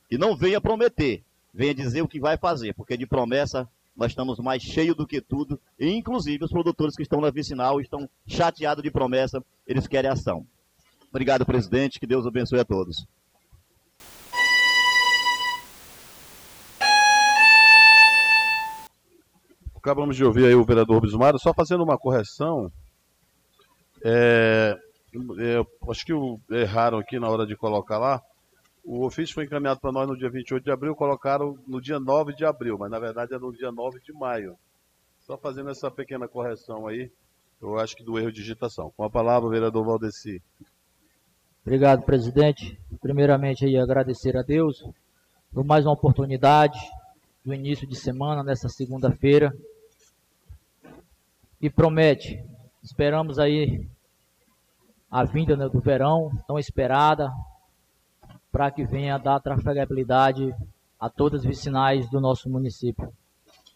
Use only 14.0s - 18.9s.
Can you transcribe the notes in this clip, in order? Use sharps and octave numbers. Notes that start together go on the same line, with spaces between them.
B5
G#5
A5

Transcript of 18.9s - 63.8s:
Acabamos de ouvir aí o vereador Bismar, só fazendo uma correção. É, é, acho que o, erraram aqui na hora de colocar lá. O ofício foi encaminhado para nós no dia 28 de abril, colocaram no dia 9 de abril, mas na verdade é no dia 9 de maio. Só fazendo essa pequena correção aí, eu acho que do erro de digitação. Com a palavra, vereador Valdeci. Obrigado, presidente. Primeiramente, aí, agradecer a Deus por mais uma oportunidade do início de semana, nessa segunda-feira, e promete. Esperamos aí a vinda né, do verão, tão esperada, para que venha dar trafegabilidade a todas as vicinais do nosso município.